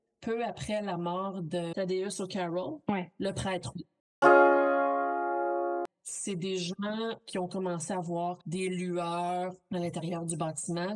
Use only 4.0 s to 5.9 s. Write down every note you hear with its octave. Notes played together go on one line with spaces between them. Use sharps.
C#4 F4 G#4 D#5